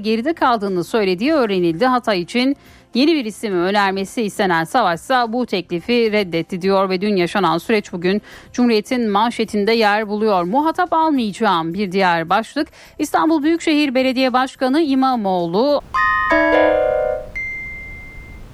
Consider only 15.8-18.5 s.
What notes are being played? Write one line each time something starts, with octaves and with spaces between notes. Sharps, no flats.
C6 D#6 A6 A#6
D#4 D5 E5 B5 G#6 C#7
B4 C5 D5 D#5 F#5
C7